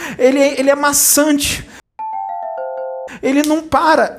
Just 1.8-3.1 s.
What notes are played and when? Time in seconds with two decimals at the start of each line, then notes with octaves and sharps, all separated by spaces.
1.99 A5
2.13 G5
2.29 F5
2.43 E5
2.58 C5
2.77 C5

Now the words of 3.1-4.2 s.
Ele não para.